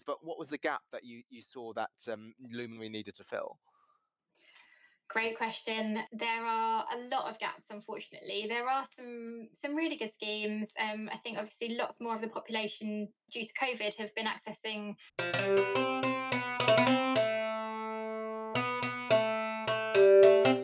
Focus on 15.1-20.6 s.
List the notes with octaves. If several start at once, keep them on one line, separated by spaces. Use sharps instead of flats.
F3
F3
G3
B3
C4
C4
B3
B3
A3
B3
C4
A3
B3
B3
A3
A3
G3
A3
C4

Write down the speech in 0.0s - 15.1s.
But what was the gap that you, you saw that um, Luminary needed to fill? Great question. There are a lot of gaps, unfortunately. There are some some really good schemes. Um, I think obviously lots more of the population due to COVID have been accessing